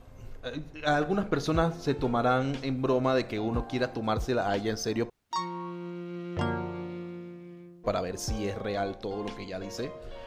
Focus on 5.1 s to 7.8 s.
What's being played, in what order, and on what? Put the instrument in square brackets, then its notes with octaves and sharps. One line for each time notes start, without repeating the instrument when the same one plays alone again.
[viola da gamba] F3 [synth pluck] A#5 C#6
[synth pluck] F#2 D3 A#3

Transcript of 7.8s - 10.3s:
para ver si es real todo lo que ella dice,